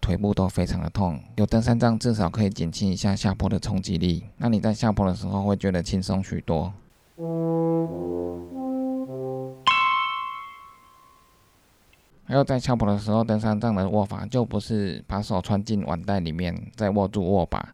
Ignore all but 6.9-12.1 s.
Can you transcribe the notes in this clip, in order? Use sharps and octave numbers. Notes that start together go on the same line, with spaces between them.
E3
F2
C4
C3
C6 C#6 E6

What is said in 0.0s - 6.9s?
腿部都非常的痛，有登山杖至少可以减轻一下下坡的冲击力。那你在下坡的时候会觉得轻松许多。